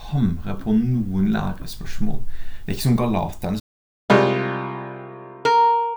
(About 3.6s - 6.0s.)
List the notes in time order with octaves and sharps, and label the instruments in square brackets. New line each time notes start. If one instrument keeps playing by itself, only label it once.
[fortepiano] C2 G3 G#3 [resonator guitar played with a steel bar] F4
[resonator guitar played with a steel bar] A#4